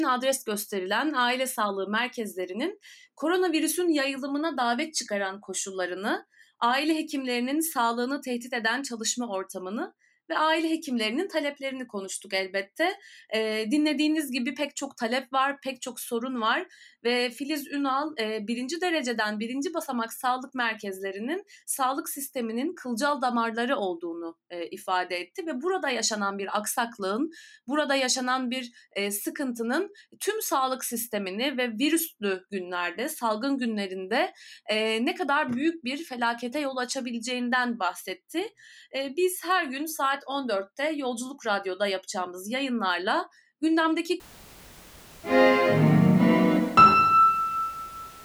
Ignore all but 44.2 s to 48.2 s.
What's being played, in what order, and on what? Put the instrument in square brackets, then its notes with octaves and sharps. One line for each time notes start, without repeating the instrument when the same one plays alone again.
[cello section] C4 F4 G#4 C5 D#5
A2 C3 D#3 F#3 A#3
E3 F#3 A#3 C4 D#4 B4
[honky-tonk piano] E6